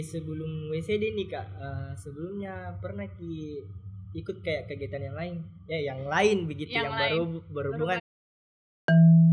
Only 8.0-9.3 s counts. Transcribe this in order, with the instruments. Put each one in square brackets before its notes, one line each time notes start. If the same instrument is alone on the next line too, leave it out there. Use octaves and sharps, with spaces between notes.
[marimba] E3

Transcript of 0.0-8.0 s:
sebelum WCD nih kak eh, sebelumnya pernah ki ikut kayak kegiatan yang lain ya yang lain begitu Yang yang, lain. baru berhubungan